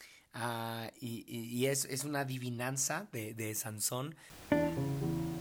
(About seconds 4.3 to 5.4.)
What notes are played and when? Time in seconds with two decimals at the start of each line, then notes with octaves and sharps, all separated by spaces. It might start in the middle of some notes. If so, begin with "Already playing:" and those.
4.51 E2 D4
4.77 C#3
5.01 E2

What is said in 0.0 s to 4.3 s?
Ah, y, es, una adivinanza de, Sansón